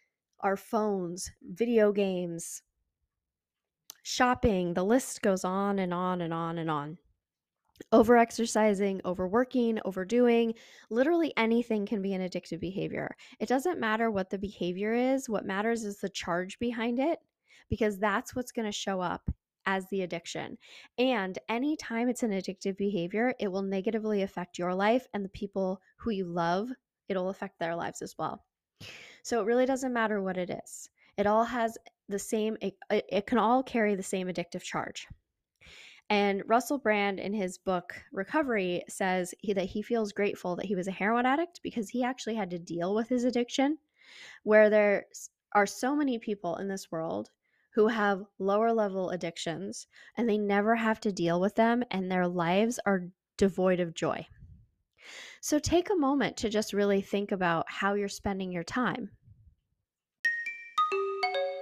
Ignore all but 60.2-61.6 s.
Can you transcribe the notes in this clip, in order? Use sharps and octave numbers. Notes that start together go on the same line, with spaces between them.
A#6
D7
D#6
G4
F#5
C#5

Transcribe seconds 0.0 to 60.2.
our phones, video games, shopping, the list goes on and on and on and on. Over exercising, overworking, overdoing, literally anything can be an addictive behavior. It doesn't matter what the behavior is, what matters is the charge behind it, because that's what's going to show up as the addiction. And anytime it's an addictive behavior, it will negatively affect your life and the people who you love, it'll affect their lives as well. So it really doesn't matter what it is. It all has the same, it, it can all carry the same addictive charge. And Russell Brand, in his book Recovery, says he, that he feels grateful that he was a heroin addict because he actually had to deal with his addiction. Where there are so many people in this world who have lower level addictions and they never have to deal with them, and their lives are devoid of joy. So take a moment to just really think about how you're spending your time.